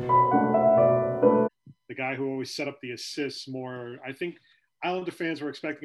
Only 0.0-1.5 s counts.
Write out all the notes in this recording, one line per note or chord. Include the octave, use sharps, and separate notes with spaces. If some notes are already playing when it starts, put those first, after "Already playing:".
Already playing: B2
B5
A3 D4 F#5
E5
B2 D5
A3 D4 B4